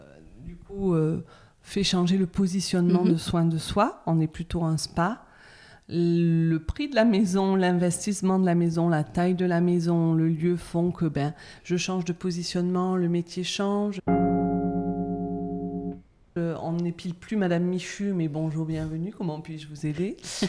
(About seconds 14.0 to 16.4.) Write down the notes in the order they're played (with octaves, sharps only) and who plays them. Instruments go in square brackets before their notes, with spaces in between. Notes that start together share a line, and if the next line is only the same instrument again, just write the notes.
[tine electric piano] G#1 F3 F#3 C#4 G#4 F5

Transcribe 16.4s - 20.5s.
On n'épile plus Madame Michu, mais bonjour, bienvenue. Comment puis-je vous aider?